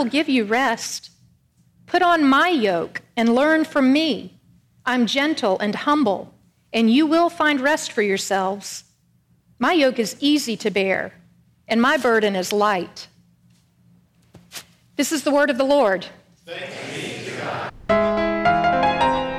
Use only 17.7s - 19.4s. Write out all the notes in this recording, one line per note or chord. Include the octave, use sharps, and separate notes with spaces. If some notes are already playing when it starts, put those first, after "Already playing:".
G#3 E5
E4
E3 F5
F5
C4
G#5
C4 A#5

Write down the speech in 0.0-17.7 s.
give you rest. Put on my yoke and learn from me. I'm gentle and humble, and you will find rest for yourselves. My yoke is easy to bear and my burden is light. This is the word of the Lord.